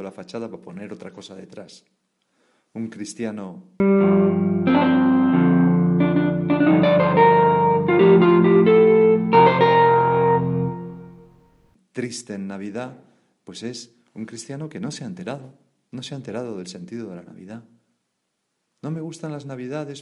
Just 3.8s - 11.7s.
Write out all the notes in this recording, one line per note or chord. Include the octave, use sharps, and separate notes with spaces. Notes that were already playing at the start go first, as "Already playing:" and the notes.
Already playing: G3
G2 F3
C4
D4
C4
F2 D3 F3
D4
D4
D4
D4
G2 D3 F3 D#4
D5
C5
A#4
F4
A2 F3 G4
F4
G4
A4
F2 C3 F3 A#4
C5
A#4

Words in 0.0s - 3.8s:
la fachada para poner otra cosa detrás. Un cristiano